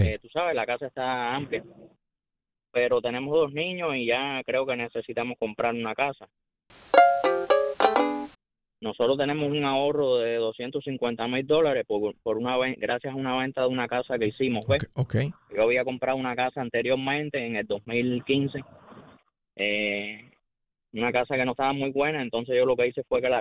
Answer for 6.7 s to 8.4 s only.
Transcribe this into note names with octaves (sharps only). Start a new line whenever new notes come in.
C#5 F5
F3 G4
G#4 C#5 D5
G#3 A3 G5
B3 D4 G#4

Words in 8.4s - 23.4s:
Nosotros tenemos un ahorro de 250 mil dólares por, por una gracias a una venta de una casa que hicimos, ¿ves? Ok, ok. Yo había comprado una casa anteriormente en el 2015, eh, una casa que no estaba muy buena, entonces yo lo que hice fue que la